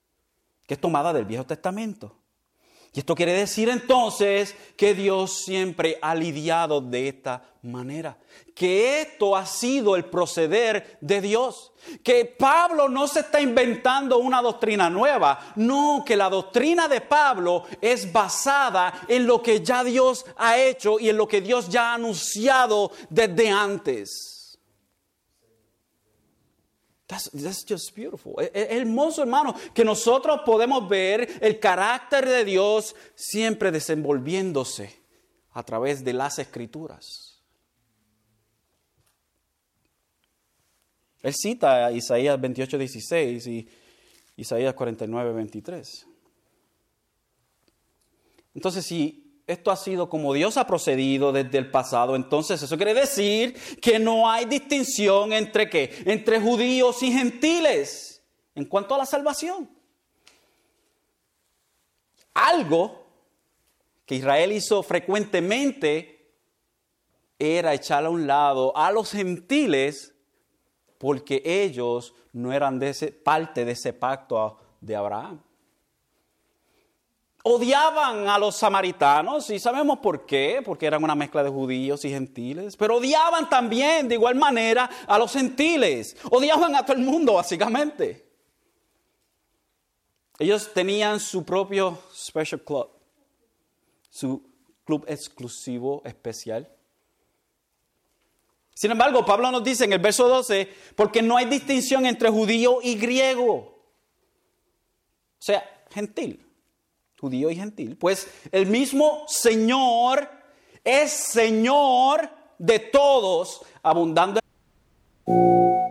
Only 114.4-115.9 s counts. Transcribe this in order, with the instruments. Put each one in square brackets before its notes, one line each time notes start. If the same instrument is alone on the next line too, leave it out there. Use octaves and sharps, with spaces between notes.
[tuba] A#1 [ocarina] F#5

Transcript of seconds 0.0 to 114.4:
Que es tomada del Viejo Testamento. Y esto quiere decir entonces que Dios siempre ha lidiado de esta manera, que esto ha sido el proceder de Dios, que Pablo no se está inventando una doctrina nueva, no, que la doctrina de Pablo es basada en lo que ya Dios ha hecho y en lo que Dios ya ha anunciado desde antes. That's, just beautiful. Es, hermoso, hermano, que nosotros podemos ver el carácter de Dios siempre desenvolviéndose a través de las escrituras. Él cita Isaías 28, 16 y Isaías 49, 23. Entonces, si esto ha sido como Dios ha procedido desde el pasado. Entonces eso quiere decir que no hay distinción entre qué? Entre judíos y gentiles en cuanto a la salvación. Algo que Israel hizo frecuentemente era echar a un lado a los gentiles porque ellos no eran de ese, parte de ese pacto de Abraham. Odiaban a los samaritanos y sabemos por qué, porque eran una mezcla de judíos y gentiles, pero odiaban también de igual manera a los gentiles, odiaban a todo el mundo básicamente. Ellos tenían su propio special club, su club exclusivo especial. Sin embargo, Pablo nos dice en el verso 12, porque no hay distinción entre judío y griego. O sea, gentil, judío y gentil. Pues el mismo Señor es Señor de todos, abundando